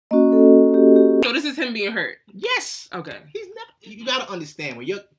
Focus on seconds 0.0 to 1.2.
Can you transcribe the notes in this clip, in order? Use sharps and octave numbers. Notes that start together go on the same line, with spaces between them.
A#3 C#4 F#4 D#5
A4
G4
G4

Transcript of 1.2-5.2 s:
So this is him being hurt. yes. Okay. He's never. You gotta understand when your